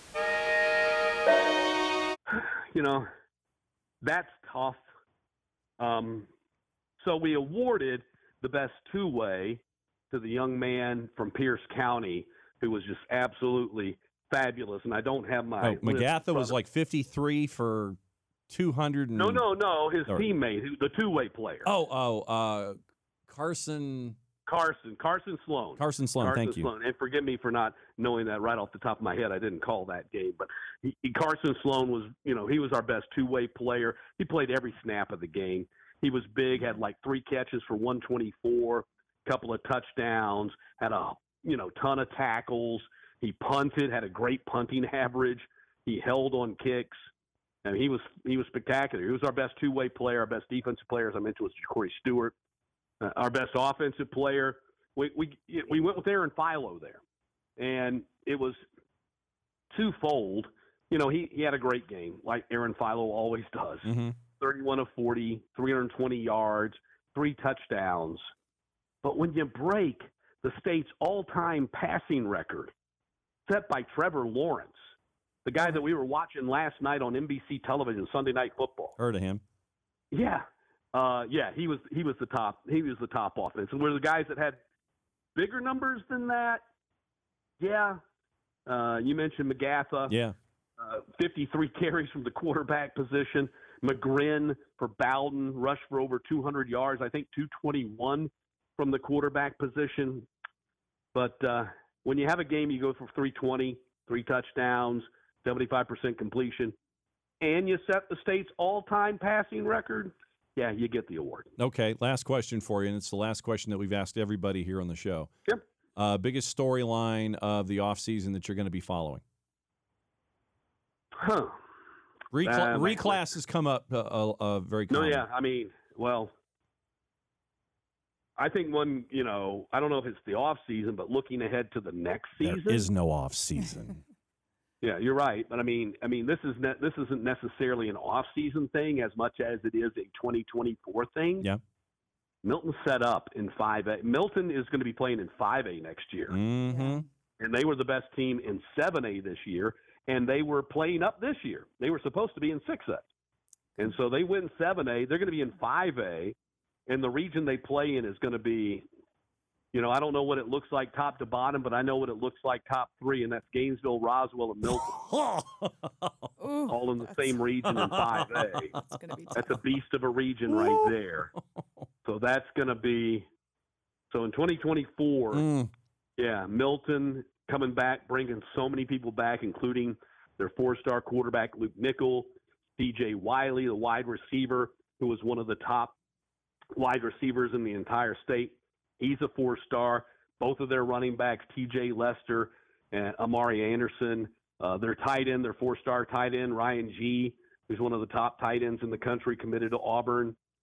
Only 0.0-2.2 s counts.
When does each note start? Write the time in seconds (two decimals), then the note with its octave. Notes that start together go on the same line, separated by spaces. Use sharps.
0.16 A#4 D#5 G#5
1.27 D#4 F#4 C#5 E5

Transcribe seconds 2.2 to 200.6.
you know, that's tough. Um, so we awarded the best two way to the young man from Pierce County who was just absolutely fabulous. And I don't have my Oh, Magatha was like 53 for 200. And, no, no, no. His Or- teammate, the two way player, Oh, oh, uh, Carson. Carson, Carson Sloan. Carson Sloan, Carson thank you. And forgive me for not knowing that right off the top of my head. I didn't call that game, but he, he- Carson Sloan was, you know, he was our best two-way player. He played every snap of the game. He was big, had like three catches for 124, couple of touchdowns, had a you know ton of tackles. He punted, had a great punting average. He held on kicks. And he was he was spectacular. He was our best two-way player. Our best defensive player, as I mentioned, was Corey Stewart. Uh, our best offensive player. We we we went with Aaron Philo there, and it was twofold. You know, he he had a great game, like Aaron Philo always does. hmm 31 of 40, 320 yards, three touchdowns. But when you break the state's all-time passing record, set by Trevor Lawrence, the guy that we were watching last night on NBC television, Sunday Night Football. Heard of him. Yeah, uh, yeah, he was he was the top he was the top offense. And were the guys that had bigger numbers than that? Yeah, uh, you mentioned Magatha, Yeah. uh, 53 carries from the quarterback position. McGrin for Bowdon rushed for over 200 yards. I think 221 from the quarterback position. But uh, when you have a game, you go for 320, three touchdowns, 75% completion, and you set the state's all-time passing record. Yeah, you get the award. Okay. Last question for you, and it's the last question that we've asked everybody here on the show. Yep. Uh, biggest storyline of the offseason that you're going to be following? Huh. Recla- Uh, reclass has come up uh, uh, uh, very No, common. yeah. I mean, well, I think one, you know, I don't know if it's the off season, but looking ahead to the next season. is no off season. Yeah, you're right. But I mean, I mean, this is ne- this isn't necessarily an off season thing as much as it is a 2024 thing. yeah. Milton set up in 5A. Milton is going to be playing in 5A next year. Mm-hmm. and they were the best team in 7A this year, and they were playing up this year. They were supposed to be in 6A. And so they win 7A. They're going to be in 5A, and the region they play in is going to be, you know, I don't know what it looks like top to bottom, but I know what it looks like top three, and that's Gainesville, Roswell, and Milton, Ooh, all in the same region in 5A. That's gonna be That's a beast of a region right there. So that's going to be, so in 2024, Mm. Yeah, Milton coming back, bringing so many people back, including their four-star quarterback Luke Nickel, D.J. Wiley, the wide receiver, who was one of the top wide receivers in the entire state. He's a four-star. Both of their running backs, T.J. Lester and Amari Anderson, uh, their tight end, their four-star tight end Ryan G, who's one of the top tight ends in the country, committed to Auburn.